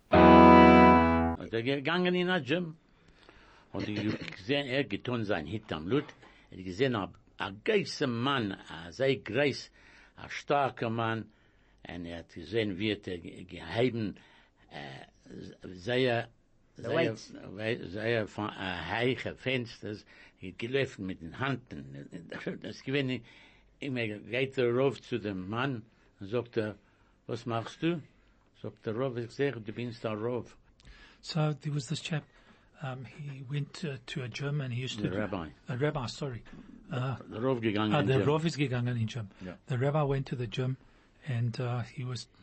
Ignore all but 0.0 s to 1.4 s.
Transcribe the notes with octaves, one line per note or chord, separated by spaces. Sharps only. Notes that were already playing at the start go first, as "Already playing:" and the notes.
E2 F#3 B3 C4 E4 D#5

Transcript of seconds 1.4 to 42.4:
Und er gegangen in a Gym. Und ich gesehen, er getan sein Hittam Lut. Er gesehen, a geiser Mann, a sehr greis, a starker Mann. Und er hat gesehen, wie er ge- geheben, äh, sehr, sehr, weights. sehr von äh, heiche Fensters, er gelaufen mit den Handen. Das gewinne, immer geht der Rauf zu dem Mann und sagt er, was machst du? Sagt der Rauf, ich sage, du bist der Rauf. So there was this chap, um, he went uh, to a gym and he used to... The rabbi. A rabbi, sorry. Uh, Der Rauf gegangen. uh, in the Gym. Rav is gegangen in gym. Yeah. The rabbi went to the gym and uh, he was